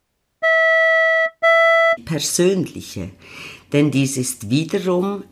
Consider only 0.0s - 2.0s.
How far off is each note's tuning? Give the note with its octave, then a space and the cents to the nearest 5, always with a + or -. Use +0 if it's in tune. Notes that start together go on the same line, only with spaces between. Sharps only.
E5 -20
E5 +10